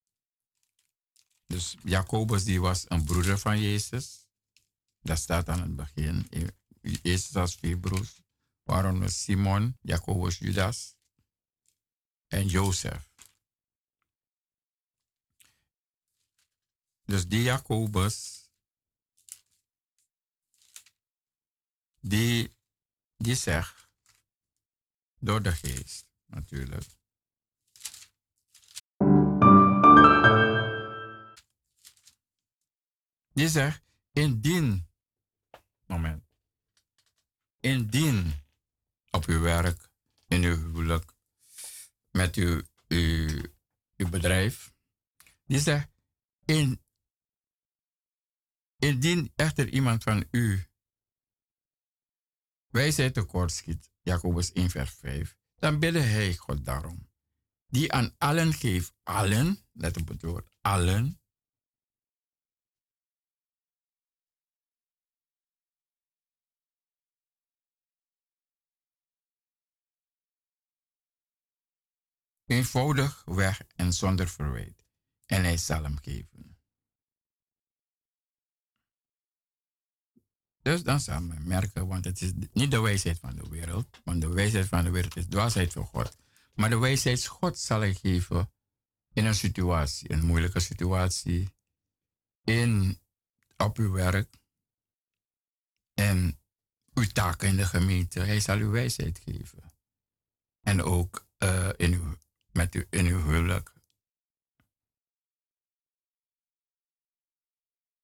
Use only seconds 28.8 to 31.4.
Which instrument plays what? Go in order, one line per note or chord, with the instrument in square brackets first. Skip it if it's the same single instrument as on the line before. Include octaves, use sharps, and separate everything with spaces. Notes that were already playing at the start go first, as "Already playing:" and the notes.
[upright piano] D2 D3 G3
G2 G3 D6
D2 D3 A3 D6
G6
E6
A2 G6
A3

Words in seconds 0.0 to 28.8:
Dus Jacobus die was een broeder van Jezus. Dat staat aan het begin. Jezus had vier broers. Waaronder Simon, Jacobus, Judas en Jozef. Dus die Jacobus, die, die zegt, door de geest natuurlijk,